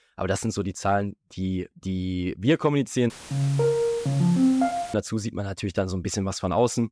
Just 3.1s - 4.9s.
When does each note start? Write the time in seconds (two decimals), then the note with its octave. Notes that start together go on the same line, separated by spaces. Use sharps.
3.31 C#3
3.59 A#4
4.06 C#3
4.20 F3
4.36 C4
4.61 F5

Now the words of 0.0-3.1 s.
Aber das sind so die Zahlen, die, die wir kommunizieren.